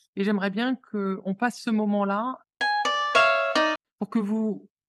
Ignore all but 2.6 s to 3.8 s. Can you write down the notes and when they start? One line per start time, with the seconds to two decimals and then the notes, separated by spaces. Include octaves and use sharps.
2.61 G#5
2.85 D5
3.15 C#5 E5 F5
3.55 D#4 D5